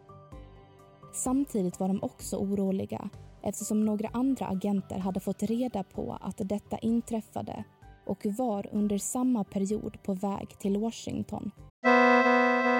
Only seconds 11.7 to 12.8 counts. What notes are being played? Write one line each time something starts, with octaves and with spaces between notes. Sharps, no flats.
B3 C5 E5
B3
B3